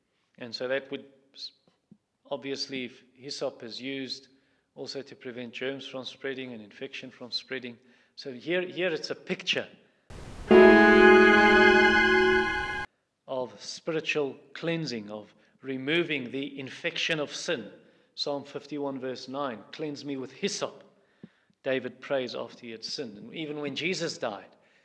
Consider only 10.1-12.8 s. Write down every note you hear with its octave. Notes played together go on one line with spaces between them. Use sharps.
G#3 A3 E4 F#4 G#5 C6 F#6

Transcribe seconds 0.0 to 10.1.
And so that would obviously, if hyssop is used also to prevent germs from spreading and infection from spreading. So here, here it's a picture